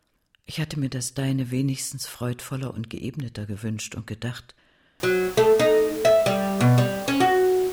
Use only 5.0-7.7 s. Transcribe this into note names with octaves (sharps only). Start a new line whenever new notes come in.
F#3
A3
D#4
E5
G3
B2
G3
C#4
F#4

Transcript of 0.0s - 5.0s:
Ich hatte mir das deine wenigstens freudvoller und geebneter gewünscht und gedacht,